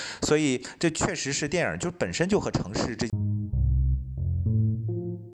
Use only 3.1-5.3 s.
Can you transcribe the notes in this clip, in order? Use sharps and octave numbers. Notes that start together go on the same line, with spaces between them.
G#2
C2
F1
A2
F3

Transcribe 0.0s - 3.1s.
所以这确实是电影，就本身就和城市之。